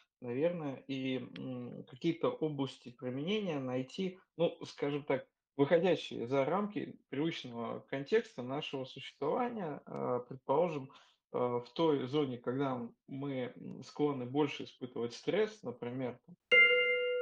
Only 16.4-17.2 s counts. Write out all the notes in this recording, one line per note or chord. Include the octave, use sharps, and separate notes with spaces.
B4 F6 C7 F7